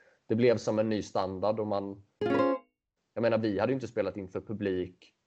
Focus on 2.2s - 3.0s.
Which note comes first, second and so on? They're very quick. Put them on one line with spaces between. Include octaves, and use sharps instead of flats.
G#4 F4 C#4 B4 C5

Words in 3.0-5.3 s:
jag menar, vi hade ju inte spelat inför publik.